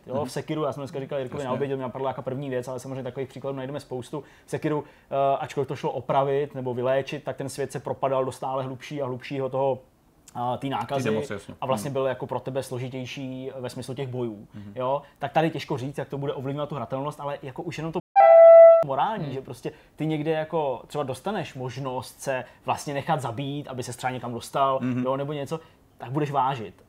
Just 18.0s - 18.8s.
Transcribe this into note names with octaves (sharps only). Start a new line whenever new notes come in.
G5
E5